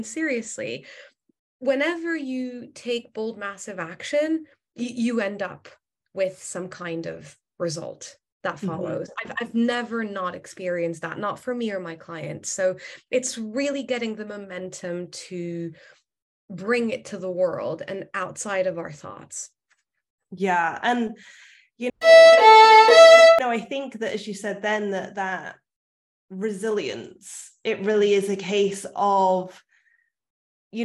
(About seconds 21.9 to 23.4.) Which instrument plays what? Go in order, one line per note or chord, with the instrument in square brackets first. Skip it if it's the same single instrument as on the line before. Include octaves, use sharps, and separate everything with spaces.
[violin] E5
A4
E5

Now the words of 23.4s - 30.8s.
know, I think that as you said then, that that resilience, it really is a case of, you